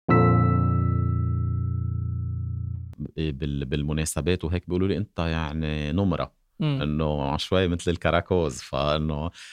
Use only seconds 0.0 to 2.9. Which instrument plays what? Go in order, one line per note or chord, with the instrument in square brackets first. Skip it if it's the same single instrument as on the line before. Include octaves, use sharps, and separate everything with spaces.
[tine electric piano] F2 A#2 D3 E6 B6